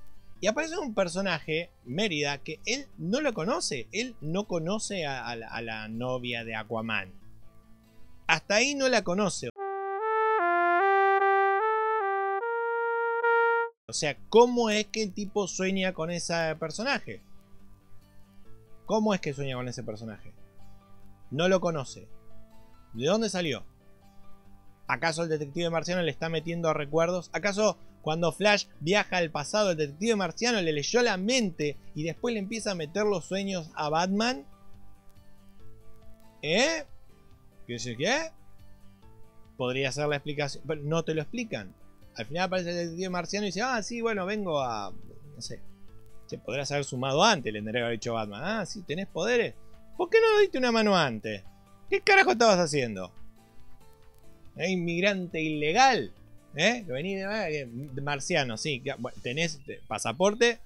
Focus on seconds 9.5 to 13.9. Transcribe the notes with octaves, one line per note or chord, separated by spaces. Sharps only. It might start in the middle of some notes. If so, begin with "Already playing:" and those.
G4
A4
F4
G4
G4
A4
G4
A#4
A#4